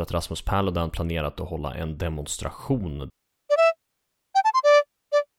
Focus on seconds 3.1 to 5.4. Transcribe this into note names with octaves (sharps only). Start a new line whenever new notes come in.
D5
E5
G5
A5
C6
D5
D5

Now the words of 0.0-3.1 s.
att Rasmus Paludan planerat att hålla en demonstration